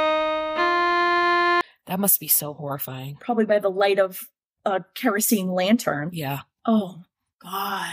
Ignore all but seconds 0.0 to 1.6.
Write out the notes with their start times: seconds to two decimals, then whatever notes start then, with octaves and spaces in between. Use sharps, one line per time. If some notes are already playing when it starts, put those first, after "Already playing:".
Already playing: D#4
0.56 F4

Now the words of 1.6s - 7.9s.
That must be so horrifying. Probably by the light of a kerosene lantern. Yeah. Oh, God.